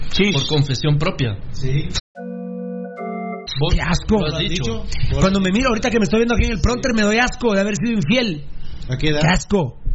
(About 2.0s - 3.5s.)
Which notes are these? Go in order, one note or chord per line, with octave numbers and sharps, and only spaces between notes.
F#3 A#3 B4
F#3 A3 G4 A4 F5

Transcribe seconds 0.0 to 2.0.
Por confesión propia. Sí.